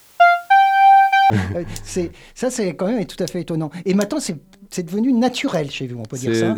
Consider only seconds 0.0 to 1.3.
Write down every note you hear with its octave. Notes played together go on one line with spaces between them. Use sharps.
F5
G5
G5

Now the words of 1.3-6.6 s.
c'est ça, c'est quand même tout à fait étonnant. Et maintenant, c'est c'est devenu naturel chez vous, on peut dire ça.